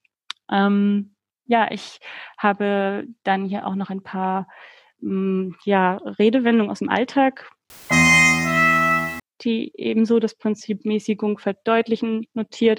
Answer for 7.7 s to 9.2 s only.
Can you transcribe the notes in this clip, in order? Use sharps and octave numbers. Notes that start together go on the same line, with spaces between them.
E2 D#5 C6
E5